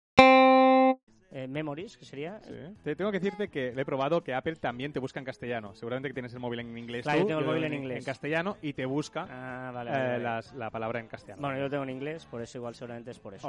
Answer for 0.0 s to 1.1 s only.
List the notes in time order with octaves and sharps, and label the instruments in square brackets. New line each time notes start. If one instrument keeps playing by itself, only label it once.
[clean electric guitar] C4